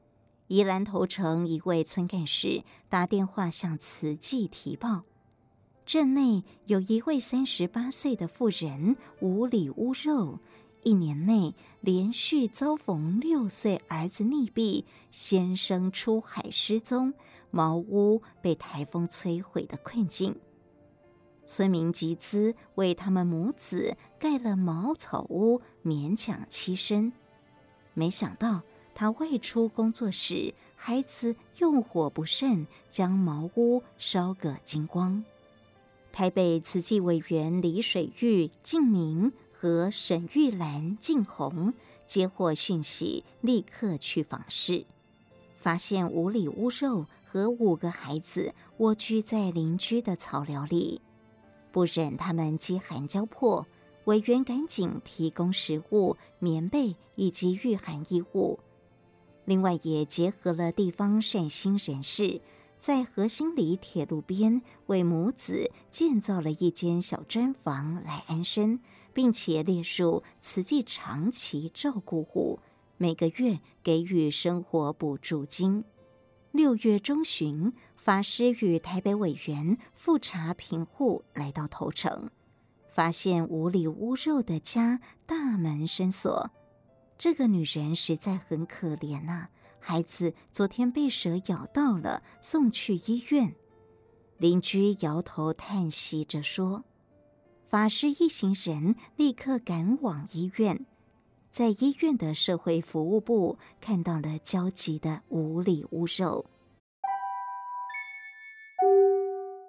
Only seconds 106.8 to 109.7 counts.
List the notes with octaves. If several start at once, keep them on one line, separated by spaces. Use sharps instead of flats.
G5 B5
A6 C#7
G4 F#5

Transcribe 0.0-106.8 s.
宜兰头城一位村干事打电话向慈济提报，镇内有一位三十八岁的妇人无里屋肉，一年内连续遭逢六岁儿子溺毙、先生出海失踪、茅屋被台风摧毁的困境。村民集资为他们母子盖了茅草屋，勉强栖身。没想到他外出工作时，孩子用火不慎将茅屋烧个精光。台北慈济委员李水玉、静明和沈玉兰、静红接获讯息，立刻去访视，发现五里屋肉和五个孩子蜗居在邻居的草寮里，不忍他们饥寒交迫，委员赶紧提供食物、棉被以及御寒衣物，另外也结合了地方善心人士。在河心里铁路边为母子建造了一间小砖房来安身，并且列入慈济长期照顾户，每个月给予生活补助金。六月中旬，法师与台北委员复查平户来到头城，发现无里屋肉的家大门深锁，这个女人实在很可怜呐、孩子昨天被蛇咬到了，送去医院。邻居摇头叹息着说：“法师一行人立刻赶往医院，在医院的社会服务部看到了焦急的无里屋肉。